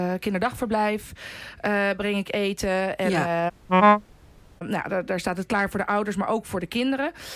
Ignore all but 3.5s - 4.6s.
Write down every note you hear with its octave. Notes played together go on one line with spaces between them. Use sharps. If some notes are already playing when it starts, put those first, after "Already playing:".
F#3
G#3